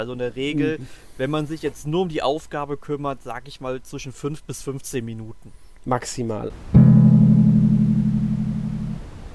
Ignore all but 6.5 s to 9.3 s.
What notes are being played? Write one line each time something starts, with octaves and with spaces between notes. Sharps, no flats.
C3 E3 G#3 A3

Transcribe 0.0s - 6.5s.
Also in der Regel, mhm. wenn man sich jetzt nur um die Aufgabe kümmert, sag ich mal zwischen 5 bis 15 Minuten maximal.